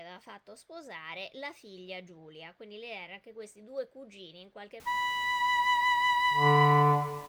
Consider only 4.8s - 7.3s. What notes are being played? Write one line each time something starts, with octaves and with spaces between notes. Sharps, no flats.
B5
D3